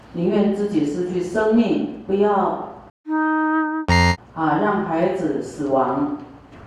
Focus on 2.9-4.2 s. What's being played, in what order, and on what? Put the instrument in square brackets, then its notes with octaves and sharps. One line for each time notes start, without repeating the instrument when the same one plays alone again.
[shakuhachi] D#4
[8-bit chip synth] F2 A#5 C7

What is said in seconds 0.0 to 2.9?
宁愿自己失去生命，不要